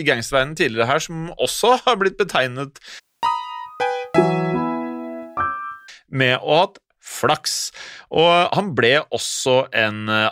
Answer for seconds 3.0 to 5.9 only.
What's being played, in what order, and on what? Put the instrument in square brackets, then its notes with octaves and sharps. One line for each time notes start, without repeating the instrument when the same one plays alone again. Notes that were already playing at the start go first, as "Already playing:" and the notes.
[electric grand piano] A#5 B5 D#6
B4 G5 G#5
[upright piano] E3 F#3 [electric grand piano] E5 G#5
[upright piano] B3 E4
D6 E6 G6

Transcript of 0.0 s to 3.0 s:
i gangsterverdenen tidligere her som også har blitt betegnet